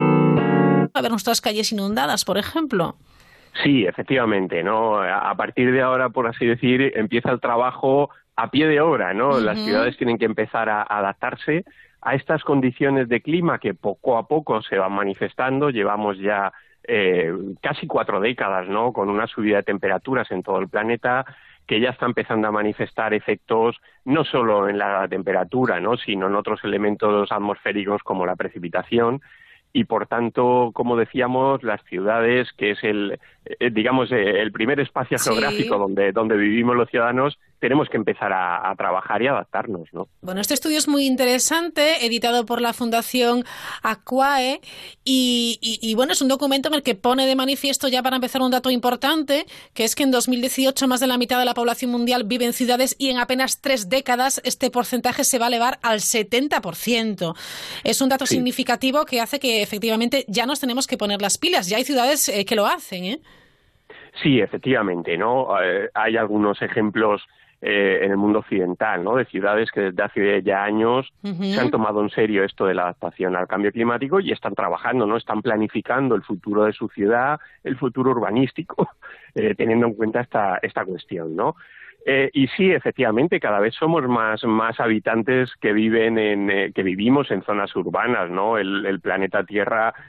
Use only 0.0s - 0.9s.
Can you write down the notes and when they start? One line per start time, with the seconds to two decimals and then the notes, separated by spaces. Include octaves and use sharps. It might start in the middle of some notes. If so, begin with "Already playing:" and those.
Already playing: D#3 F#3 B3 A4
0.37 D3 F#3 A#3 C#4